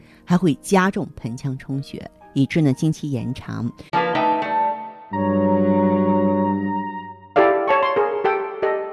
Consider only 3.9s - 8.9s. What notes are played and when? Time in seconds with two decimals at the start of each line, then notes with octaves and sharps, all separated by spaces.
3.93 F3 A#3 F4 B4
4.15 A3 D#4 B4 E5 G5
4.42 G3 A3
5.13 G2 F#3 C#5 A#5
7.36 E4 G4 A4 D5 F5
7.68 C#5 A5 C#6
7.83 C6
7.96 G#4 A#4
8.24 G4 A4 G5
8.62 G4 A4 D#5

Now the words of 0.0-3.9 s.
还会加重盆腔充血，以致呢经期延长，